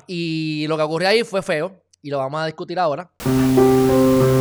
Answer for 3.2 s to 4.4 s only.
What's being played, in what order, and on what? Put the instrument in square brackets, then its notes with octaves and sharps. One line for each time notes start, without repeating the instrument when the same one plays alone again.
[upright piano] C3
G4
C4
C3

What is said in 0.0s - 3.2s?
Y lo que ocurrió ahí fue feo y lo vamos a discutir ahora.